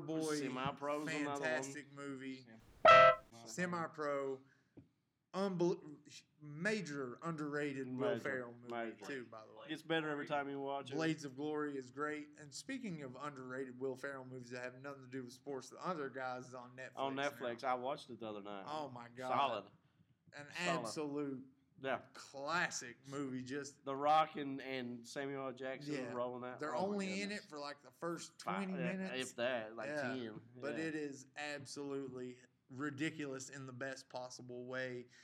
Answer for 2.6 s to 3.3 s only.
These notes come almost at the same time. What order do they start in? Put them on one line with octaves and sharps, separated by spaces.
D#5 E5 C5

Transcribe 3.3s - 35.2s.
Semi-Pro. Semi-pro, unbel- major underrated Will Ferrell movie major. too. By the way, Gets better every time you watch it. Blades of Glory is great. And speaking of underrated Will Ferrell movies that have nothing to do with sports, the other guys is on Netflix. on now. Netflix. I watched it the other night. Oh my god, Solid. An Solid. absolute Yeah. classic movie. Just The Rock and, and Samuel L. Jackson Yeah. rolling that. they're Oh, only in it for like the first twenty minutes. If that, like Yeah. 10. but yeah. it is absolutely ridiculous in the best possible way.